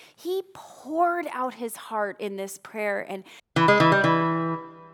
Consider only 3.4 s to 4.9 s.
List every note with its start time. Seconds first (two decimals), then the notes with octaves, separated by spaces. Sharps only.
3.56 E3
3.68 G#3
3.80 E3
3.92 G3
4.04 E3